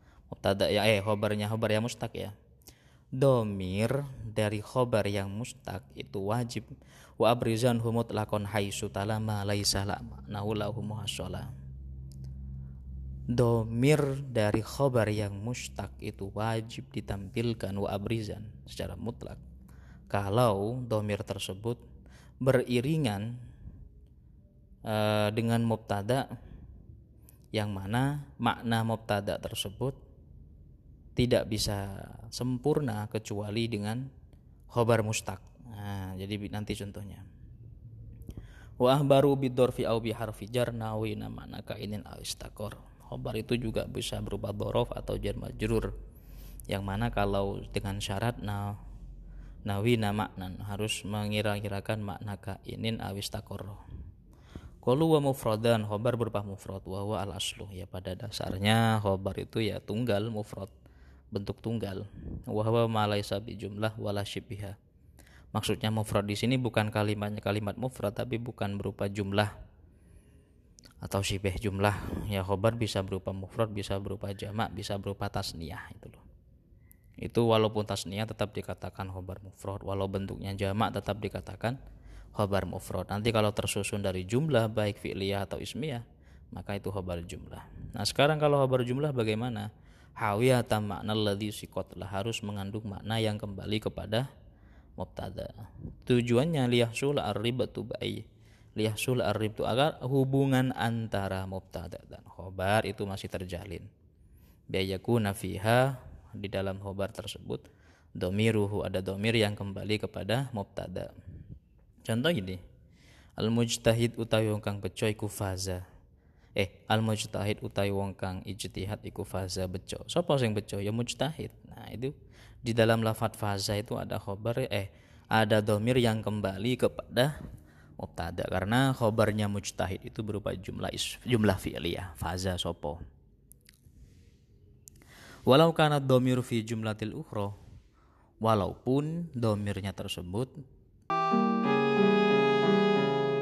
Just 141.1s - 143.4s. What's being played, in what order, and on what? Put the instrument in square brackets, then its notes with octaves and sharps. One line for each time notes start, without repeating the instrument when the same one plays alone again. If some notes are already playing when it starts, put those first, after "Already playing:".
Already playing: [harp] E3 [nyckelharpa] G4
[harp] G3 A#3
[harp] C#3 [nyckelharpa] G#4
[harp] E3 G3
C#3
E3 G3
C#3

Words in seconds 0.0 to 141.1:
Mubtada ya eh khobarnya khobar yang mustaq ya. Domir dari khobar yang mustaq itu wajib wa abrizan humut lakon haisu talama laisa maknahu lahu muhassola domir dari khobar yang mustaq itu wajib ditampilkan wa abrizan secara mutlak. Kalau domir tersebut beriringan uh, dengan mubtada yang mana makna mubtada tersebut tidak bisa sempurna kecuali dengan khobar mustaq nah, jadi nanti contohnya. Wa ahbaru bidorfi au biharfi jar nawi nama kainin al istakor khobar itu juga bisa berupa borof atau jar majrur yang mana kalau dengan syarat nah nawi nama nan harus mengira-kirakan makna kainin awis takor Qalu wa mufradan khobar berupa mufrad wa al aslu ya pada dasarnya khobar itu ya tunggal mufrad bentuk tunggal. Wa huwa ma laisa bi jumlah wala syibha Maksudnya mufrad di sini bukan kalimatnya kalimat mufrad tapi bukan berupa jumlah atau sibeh jumlah ya khobar bisa berupa mufrad bisa berupa jamak bisa berupa tasniyah itu loh. Itu walaupun tasniyah tetap dikatakan khobar mufrad walau bentuknya jamak tetap dikatakan khobar mufrad. Nanti kalau tersusun dari jumlah baik fi'liyah atau ismiyah maka itu khobar jumlah. Nah sekarang kalau khobar jumlah bagaimana? Hawiyata makna ladhi sikotlah harus mengandung makna yang kembali kepada mubtada. Tujuannya liyahsul ar-ribatu ba'i liyahsul arib itu agar hubungan antara mubtada dan khobar itu masih terjalin. Biayaku nafiha di dalam khobar tersebut domiruhu ada domir yang kembali kepada mubtada. Contoh ini al mujtahid utawi wong kang beco iku faza. Eh al mujtahid utawi wong kang ijtihad iku faza beco sapa sing beco ya mujtahid. Nah itu di dalam lafat faza itu ada khobar eh ada domir yang kembali kepada mubtada karena khobarnya mujtahid itu berupa jumlah is, jumlah fi'liyah faza sopo. Walau karena domir fi jumlatil ukhro walaupun domirnya tersebut